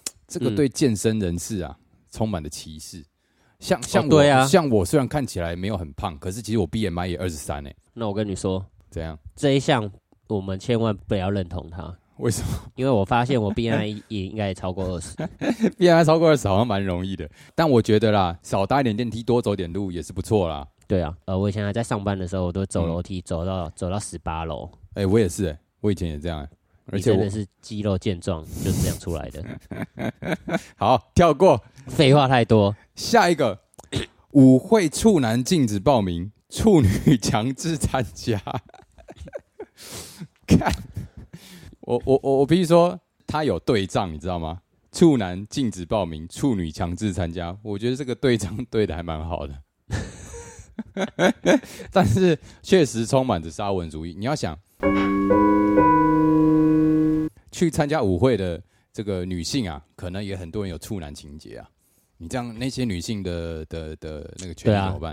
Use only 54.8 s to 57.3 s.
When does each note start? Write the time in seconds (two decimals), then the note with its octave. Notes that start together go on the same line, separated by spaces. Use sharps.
54.83 G2 C#5
55.30 G#2 B4
55.77 D#3 B4